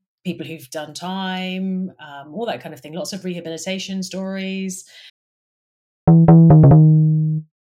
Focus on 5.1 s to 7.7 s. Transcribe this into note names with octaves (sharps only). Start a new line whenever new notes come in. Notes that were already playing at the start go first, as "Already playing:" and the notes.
E3
E3
D#3
C#3
D#3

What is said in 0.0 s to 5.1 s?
people who've done time, um, all that kind of thing. Lots of rehabilitation stories